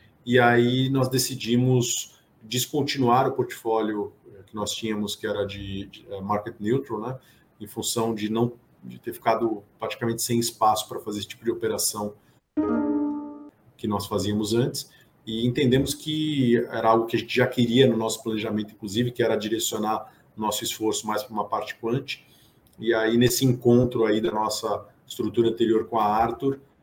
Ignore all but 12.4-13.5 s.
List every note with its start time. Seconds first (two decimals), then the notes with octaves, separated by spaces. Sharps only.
12.57 D#4
12.63 G#4
12.68 A#3
12.74 D4